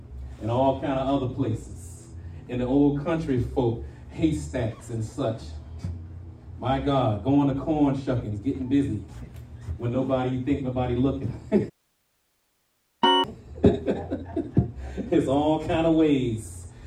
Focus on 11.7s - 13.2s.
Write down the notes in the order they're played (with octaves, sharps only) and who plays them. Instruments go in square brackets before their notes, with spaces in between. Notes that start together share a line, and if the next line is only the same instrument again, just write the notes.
[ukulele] C#4 F#4 C5 [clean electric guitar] A#5 [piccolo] F#7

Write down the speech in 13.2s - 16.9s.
it's all kind of ways.